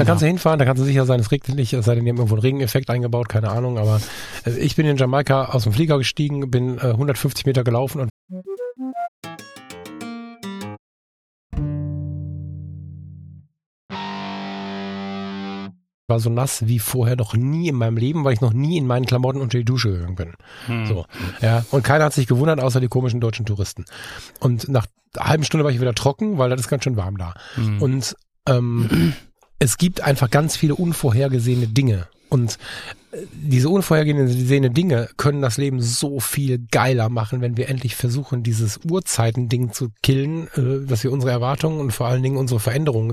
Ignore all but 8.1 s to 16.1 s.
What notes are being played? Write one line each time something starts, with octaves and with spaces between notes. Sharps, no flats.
F#3
G4
B4
C4
F5
E3
C#5
C3
F2
D#2
A#3
G3
G#2
F#2 D3
G2 A#5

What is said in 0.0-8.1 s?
kannst du hinfahren, da kannst du sicher sein, es regnet nicht, es sei denn, die haben irgendwo einen Regeneffekt eingebaut, keine Ahnung. Aber äh, ich bin in Jamaika aus dem Flieger gestiegen, bin äh, 150 Meter gelaufen und